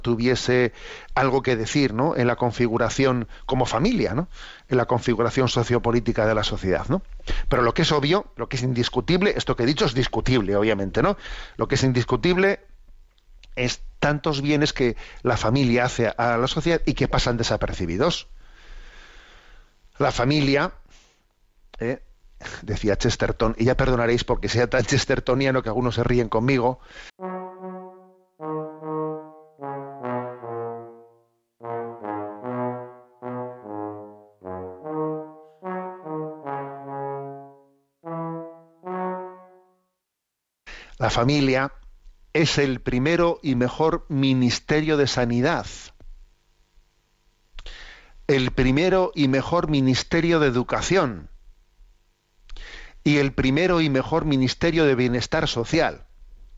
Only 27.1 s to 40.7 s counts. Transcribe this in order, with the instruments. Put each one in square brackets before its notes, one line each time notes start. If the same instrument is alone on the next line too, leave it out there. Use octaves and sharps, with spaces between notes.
[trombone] F#3
F#3
D#3
D#3
C#3
B2
A#2
A#2
G#2
B2
B2
G#2
F#2
D#3
F#3
D#3
C#3
C#3
E3
F#3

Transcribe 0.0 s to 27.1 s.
Tuviese algo que decir, ¿no? En la configuración como familia, ¿no? En la configuración sociopolítica de la sociedad, ¿no? Pero lo que es obvio, lo que es indiscutible, esto que he dicho es discutible, obviamente, ¿no? Lo que es indiscutible es tantos bienes que la familia hace a la sociedad y que pasan desapercibidos. La familia, ¿eh? decía Chesterton, y ya perdonaréis porque sea tan chestertoniano que algunos se ríen conmigo,